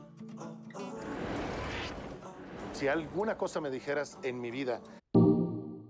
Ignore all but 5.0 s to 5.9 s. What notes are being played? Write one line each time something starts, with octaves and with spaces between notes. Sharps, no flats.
A#2 F3 A#3 D#4 G4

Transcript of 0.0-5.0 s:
Si alguna cosa me dijeras en mi vida,